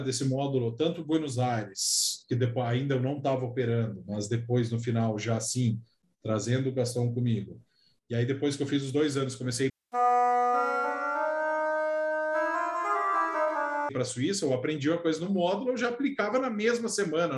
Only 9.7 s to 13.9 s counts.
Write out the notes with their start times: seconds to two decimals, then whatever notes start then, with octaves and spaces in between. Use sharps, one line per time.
9.93 B3
10.53 C#4
10.83 D4
11.14 D#4
12.34 E4
12.53 F4
12.74 F4
12.84 G#4
12.94 G4
13.13 E4
13.33 D#4
13.49 D#4
13.54 D4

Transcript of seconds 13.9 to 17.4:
para a Suíça, eu aprendi uma coisa no módulo, eu já aplicava na mesma semana,